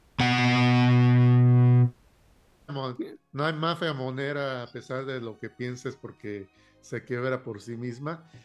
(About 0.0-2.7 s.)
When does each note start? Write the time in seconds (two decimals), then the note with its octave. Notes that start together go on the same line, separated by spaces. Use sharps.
0.20 B2 F#5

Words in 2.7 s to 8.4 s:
no hay mafia monera a pesar de lo que pienses porque se quiebra por sí misma,